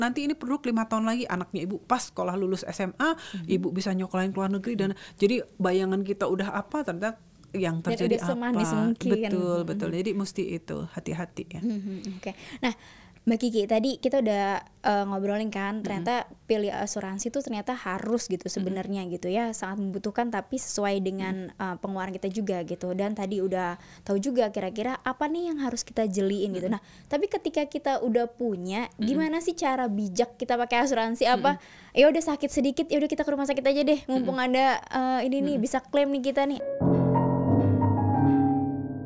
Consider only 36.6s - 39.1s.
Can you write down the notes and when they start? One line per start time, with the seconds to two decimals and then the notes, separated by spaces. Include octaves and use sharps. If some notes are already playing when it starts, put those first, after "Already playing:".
Already playing: C#5
36.80 F1 F2 C3
37.14 A#5
37.47 G#1 G2 D#3 A#3
37.81 A#5
37.97 G#5
38.14 C#3 G5